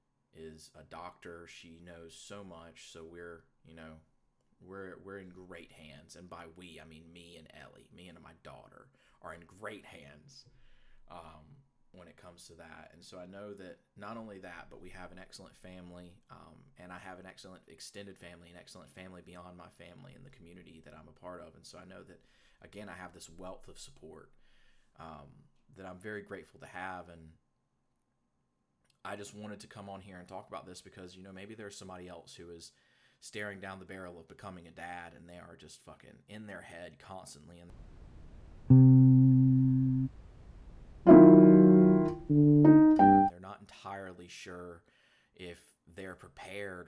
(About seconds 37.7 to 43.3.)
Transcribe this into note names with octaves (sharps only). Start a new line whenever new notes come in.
C3
D#3 F#3 E4 F4
D3
D#4
G2 G5